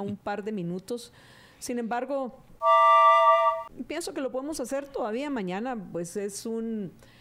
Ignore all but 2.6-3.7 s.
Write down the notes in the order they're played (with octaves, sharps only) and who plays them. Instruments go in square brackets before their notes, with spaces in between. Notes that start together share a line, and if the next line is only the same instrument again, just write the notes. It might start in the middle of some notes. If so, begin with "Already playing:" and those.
[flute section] E5 A#5 D6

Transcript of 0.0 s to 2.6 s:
un par de minutos. Sin embargo,